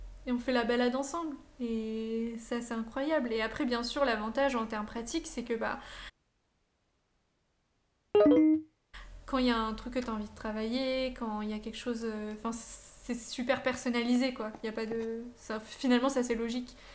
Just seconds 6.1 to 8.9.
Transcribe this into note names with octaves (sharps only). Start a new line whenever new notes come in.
G#4
D#5
D4
B4
D#4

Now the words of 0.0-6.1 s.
on fait la balade ensemble. Et ça, c'est incroyable. Et après, bien sûr, l'avantage en termes pratiques, c'est que bah,